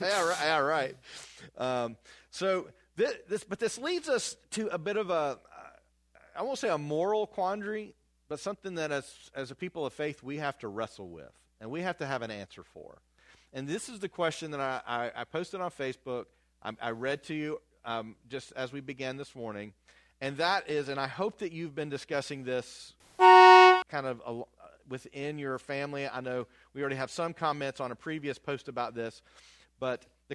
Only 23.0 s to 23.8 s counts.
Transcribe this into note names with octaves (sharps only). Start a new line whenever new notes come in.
F#4 A#5